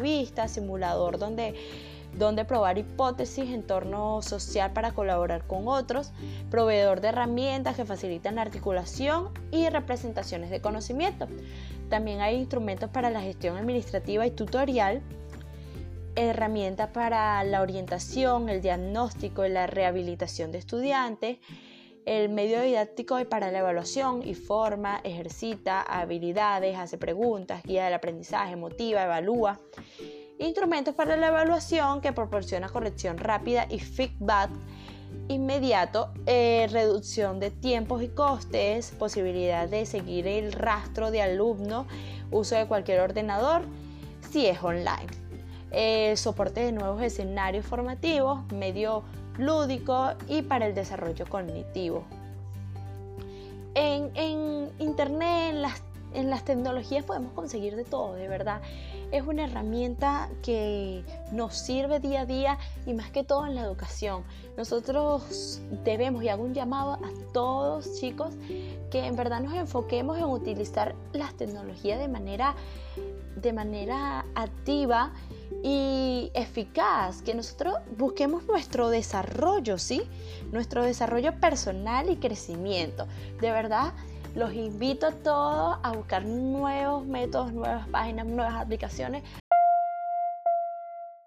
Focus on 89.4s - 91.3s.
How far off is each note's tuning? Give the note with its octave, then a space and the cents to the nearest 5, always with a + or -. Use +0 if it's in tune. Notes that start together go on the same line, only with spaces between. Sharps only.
F5 -5
F5 -30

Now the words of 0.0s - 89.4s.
vista, simulador donde donde probar hipótesis, entorno social para colaborar con otros, proveedor de herramientas que facilitan la articulación y representaciones de conocimiento. También hay instrumentos para la gestión administrativa y tutorial, herramientas para la orientación, el diagnóstico y la rehabilitación de estudiantes, el medio didáctico para la evaluación y forma, ejercita habilidades, hace preguntas, guía del aprendizaje, motiva, evalúa. Instrumentos para la evaluación que proporciona corrección rápida y feedback inmediato, eh, reducción de tiempos y costes, posibilidad de seguir el rastro de alumno, uso de cualquier ordenador si es online. Eh, soporte de nuevos escenarios formativos, medio lúdico y para el desarrollo cognitivo. En, Internet, en las, en las tecnologías podemos conseguir de todo, de verdad. Es una herramienta que nos sirve día a día y más que todo en la educación. Nosotros debemos, y hago un llamado a todos chicos, que en verdad nos enfoquemos en utilizar las tecnologías de manera, de manera activa y eficaz, que nosotros busquemos nuestro desarrollo, ¿sí? Nuestro desarrollo personal y crecimiento. De verdad, los invito a todos a buscar nuevos métodos, nuevas páginas, nuevas aplicaciones